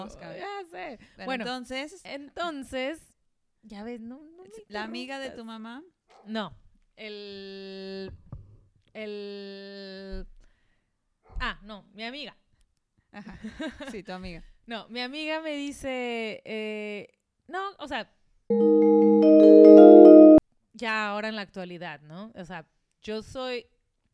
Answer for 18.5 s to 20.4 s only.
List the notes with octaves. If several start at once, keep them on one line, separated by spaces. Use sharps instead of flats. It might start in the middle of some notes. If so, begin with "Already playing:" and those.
Already playing: G#3 A#4
D#4
G#3
G#3
G#3 D#4 D#5
G#4
D#4 A#4
G#3 D#4 D#5
F4 F5
D#4
D#4 D#5